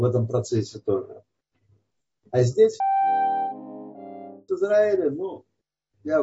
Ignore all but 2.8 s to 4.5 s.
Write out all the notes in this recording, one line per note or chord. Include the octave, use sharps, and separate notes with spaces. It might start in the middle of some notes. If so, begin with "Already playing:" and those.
Already playing: G5
D#3 G3 A#3 C#4
C#3 G#3 C4 D#4
G#2 G3 C#4 F5